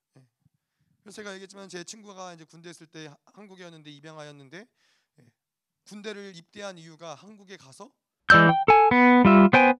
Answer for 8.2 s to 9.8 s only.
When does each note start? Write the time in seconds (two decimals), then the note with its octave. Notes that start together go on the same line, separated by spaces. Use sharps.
8.30 E3 G#3 D5 E6 G6
8.49 G5
8.68 A4 G#5
8.91 B3
9.25 G3 F4 E5
9.53 B3 C5 G5 G#5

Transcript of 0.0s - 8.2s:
예, 그래서 제가 얘기했지만 제 친구가 이제 군대 있을 때 한국이었는데 입양하였는데 예, 군대를 입대한 이유가 한국에 가서